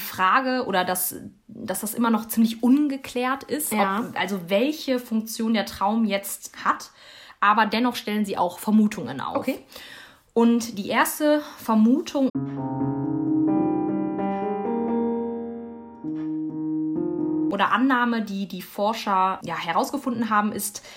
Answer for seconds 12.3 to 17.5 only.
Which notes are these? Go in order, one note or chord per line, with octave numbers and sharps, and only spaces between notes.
C#3
C3
C#3
D#3
D#3
G3
F3
G3
G3
G#3
A#3
A#3
D#3
D#3
F3
D#3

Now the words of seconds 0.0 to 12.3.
Frage oder dass, dass das immer noch ziemlich ungeklärt ist, Ja. ob, also welche Funktion der Traum jetzt hat. Aber dennoch stellen sie auch Vermutungen auf. Okay. Und die erste Vermutung